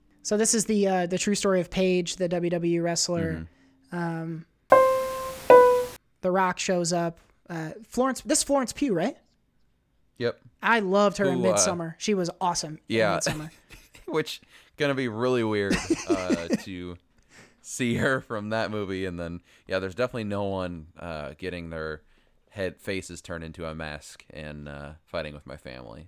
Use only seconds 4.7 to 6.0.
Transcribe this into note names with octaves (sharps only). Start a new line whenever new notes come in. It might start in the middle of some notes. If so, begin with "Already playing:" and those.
C5
B4